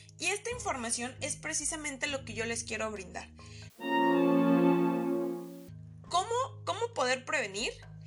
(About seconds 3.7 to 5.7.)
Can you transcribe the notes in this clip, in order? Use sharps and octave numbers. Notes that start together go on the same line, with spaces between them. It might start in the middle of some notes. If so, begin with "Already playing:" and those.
F3 A#3 C#4 A#5
A5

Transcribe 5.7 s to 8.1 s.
¿Cómo, cómo poder prevenir?